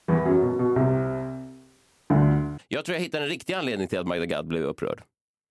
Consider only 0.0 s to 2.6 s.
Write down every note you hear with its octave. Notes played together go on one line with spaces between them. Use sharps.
E2 E3
F#2 F#3
B2
B2
C2 C3
D2 D3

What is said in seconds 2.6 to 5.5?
Jag tror jag hittar en riktig anledning till att Magda Gad blev upprörd.